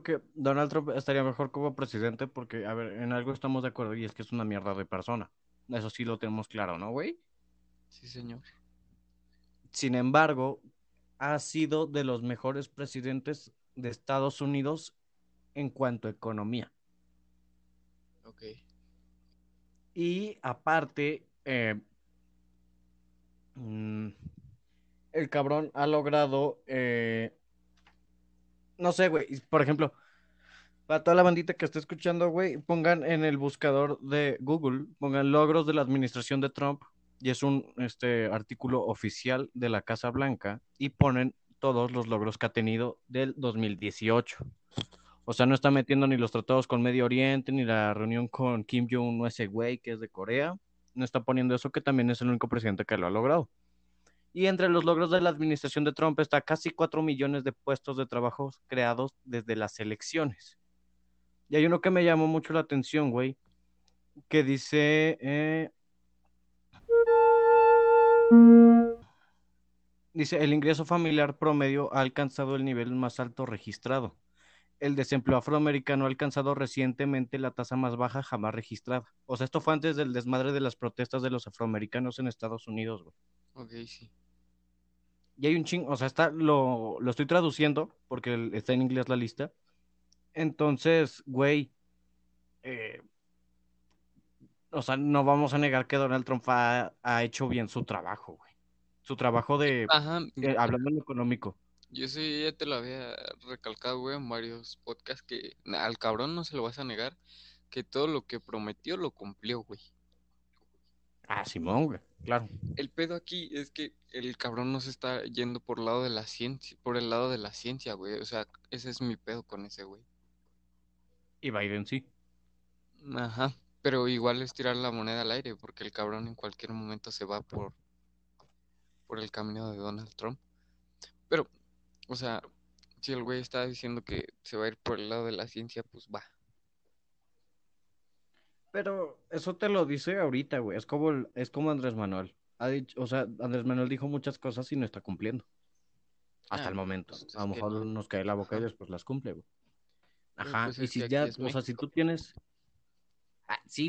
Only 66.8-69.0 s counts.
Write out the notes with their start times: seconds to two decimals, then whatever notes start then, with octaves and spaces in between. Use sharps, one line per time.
66.89 A#4
67.06 A#4 A5
68.31 A#3